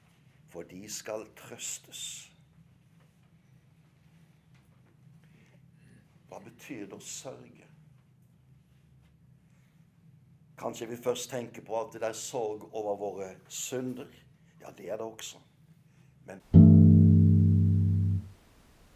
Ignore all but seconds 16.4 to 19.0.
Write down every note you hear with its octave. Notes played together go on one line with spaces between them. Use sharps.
G2 E3 A3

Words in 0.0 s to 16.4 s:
for de skal trøstes. Hva betyr det å sørge? Kanskje vi først tenker på at det er sorg over våre synder. Ja, det er det også. Men